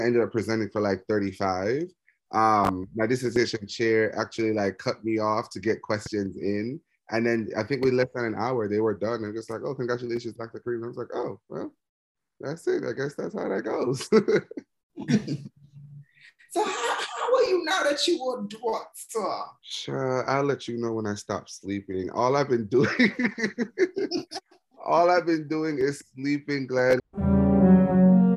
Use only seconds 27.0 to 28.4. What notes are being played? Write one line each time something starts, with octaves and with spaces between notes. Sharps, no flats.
E2 C#3 G3
F#3
A#3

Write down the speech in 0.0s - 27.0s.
I ended up presenting for like 35 um, my dissertation chair actually like cut me off to get questions in. And then I think we left than an hour, they were done. And just like, oh, congratulations, Dr. Kareem. I was like, oh, well, that's it. I guess that's how that goes. so how, how are you now that you were doctor? Sure, I'll let you know when I stop sleeping. All I've been doing, all I've been doing is sleeping, Glenn.